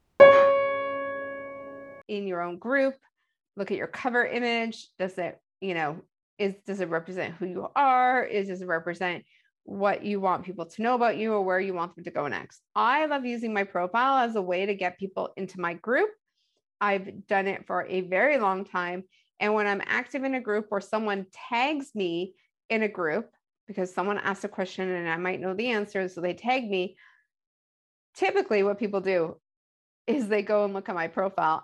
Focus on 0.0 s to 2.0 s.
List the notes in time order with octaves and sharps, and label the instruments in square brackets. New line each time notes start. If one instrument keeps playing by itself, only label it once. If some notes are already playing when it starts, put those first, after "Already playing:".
[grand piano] C#5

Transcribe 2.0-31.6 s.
in your own group. Look at your cover image. Does it, you know, is does it represent who you are? Is does it represent what you want people to know about you or where you want them to go next? I love using my profile as a way to get people into my group. I've done it for a very long time. And when I'm active in a group or someone tags me in a group, because someone asked a question and I might know the answer, so they tag me. Typically, what people do is they go and look at my profile